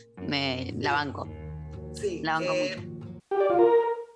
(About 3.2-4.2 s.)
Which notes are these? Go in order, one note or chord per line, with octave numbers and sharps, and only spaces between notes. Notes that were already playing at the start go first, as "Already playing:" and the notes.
G4
D5
F4
A#4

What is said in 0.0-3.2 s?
Me la banco. Sí, La banco eh,